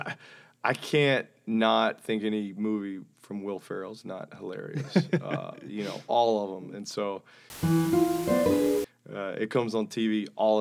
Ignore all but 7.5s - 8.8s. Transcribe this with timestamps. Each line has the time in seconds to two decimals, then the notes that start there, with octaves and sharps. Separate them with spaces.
7.63 E3 E4
7.93 F4
8.27 B3 C5 D5
8.46 D4 G#4 B4